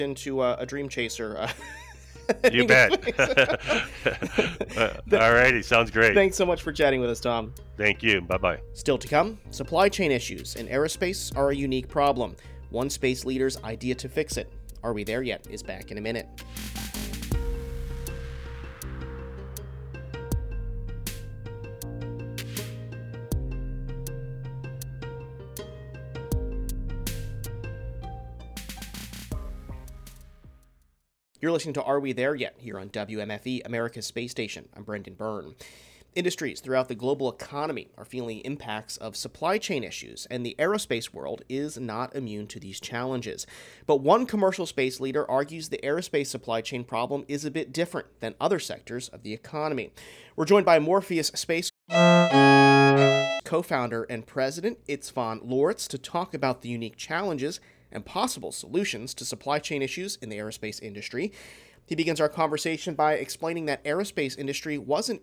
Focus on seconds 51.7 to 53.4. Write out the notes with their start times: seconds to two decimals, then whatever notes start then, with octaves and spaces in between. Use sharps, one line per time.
51.91 F3 E5
52.31 C#3 C#4 G#5
52.97 E5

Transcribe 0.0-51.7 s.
into uh, a Dream Chaser. You bet. All righty, sounds great. Thanks so much for chatting with us, Tom. Thank you. Bye bye. Still to come, supply chain issues in aerospace are a unique problem. One space leader's idea to fix it. Are we there yet? Is back in a minute. You're listening to Are We There Yet? here on WMFE, America's Space Station. I'm Brendan Byrne. Industries throughout the global economy are feeling impacts of supply chain issues, and the aerospace world is not immune to these challenges. But one commercial space leader argues the aerospace supply chain problem is a bit different than other sectors of the economy. We're joined by Morpheus Space